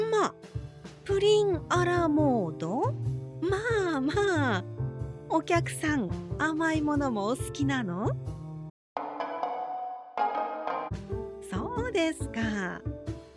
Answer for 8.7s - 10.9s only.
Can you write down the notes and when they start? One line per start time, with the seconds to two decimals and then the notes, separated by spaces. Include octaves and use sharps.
8.97 D3
9.20 E3 E4
9.43 F#5
10.17 A#3 G#4 G#5
10.35 D#4 D#5
10.67 D#3 C4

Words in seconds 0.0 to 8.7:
まプリンアラモード？まあまあ、お客さん甘いものもお好きなの？